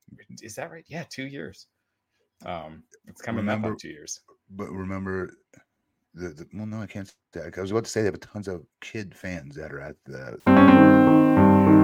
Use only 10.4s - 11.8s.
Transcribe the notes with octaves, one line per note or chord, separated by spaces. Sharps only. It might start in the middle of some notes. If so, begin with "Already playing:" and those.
G2 C4
C#4
C4
D#3
D#3
G2
D#3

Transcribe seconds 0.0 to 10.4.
Is that right? Yeah, two years. Um, it's coming up Remember- on two years. But remember, the, the well, no, I can't say that. I was about to say they have tons of kid fans that are at the,